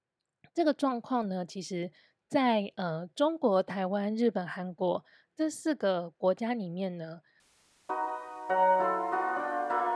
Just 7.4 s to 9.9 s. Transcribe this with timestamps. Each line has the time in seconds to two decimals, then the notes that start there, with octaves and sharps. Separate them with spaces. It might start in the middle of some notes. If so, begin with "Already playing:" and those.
7.89 D#4 F#4 B4 D#5
8.49 F#3 F#5 A#5
8.79 E4 F4 A4 C6
9.11 B3 F4 F#4 D#5
9.36 D4 G5
9.70 A#3 F4 B4 E5